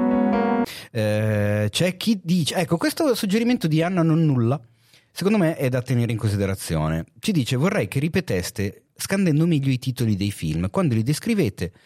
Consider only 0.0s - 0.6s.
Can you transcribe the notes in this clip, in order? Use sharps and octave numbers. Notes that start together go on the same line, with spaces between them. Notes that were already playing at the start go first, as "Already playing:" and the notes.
Already playing: F#3 G#3 B3 C#4
C#4
A#3